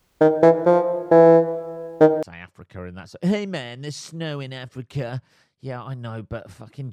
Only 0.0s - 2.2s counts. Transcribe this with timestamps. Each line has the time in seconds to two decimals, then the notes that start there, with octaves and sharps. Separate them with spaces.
0.21 D#3
0.43 E3
0.66 F3
1.11 E3
2.01 D#3